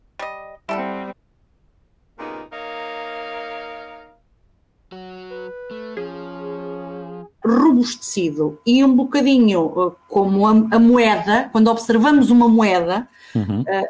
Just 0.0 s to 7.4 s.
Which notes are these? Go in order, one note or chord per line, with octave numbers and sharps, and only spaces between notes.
G3 D#5
G3 C4 E4 A4 F#5
A#2 C#3 G3 A#3 B3 D#4
A#3 D#4 A#4 C#5 D#5 F5
F#3 F#4
B4
A3
F3 C#4 G#4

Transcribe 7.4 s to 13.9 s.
robustecido e um bocadinho eh, como a, a moeda, quando observamos uma moeda, uhum. uh,